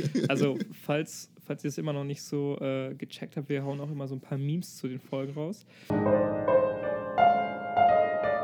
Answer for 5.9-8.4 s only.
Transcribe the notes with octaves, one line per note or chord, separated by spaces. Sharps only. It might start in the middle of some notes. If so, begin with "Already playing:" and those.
Already playing: A#1 G#2 D#3 G#3 D4 D#5
C5
D5
C5
D5
F5
F5
D#5
D5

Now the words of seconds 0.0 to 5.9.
also, falls, falls ihr es immer noch nicht so äh, gecheckt habt, wir hauen auch immer so ein paar Memes zu den Folgen raus.